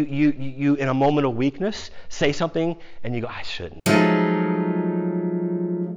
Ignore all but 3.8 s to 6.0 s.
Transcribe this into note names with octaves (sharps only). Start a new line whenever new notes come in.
F3 F#3 G#3 A3 D#4 F4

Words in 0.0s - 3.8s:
you you in a moment of weakness say something and you go, I shouldn't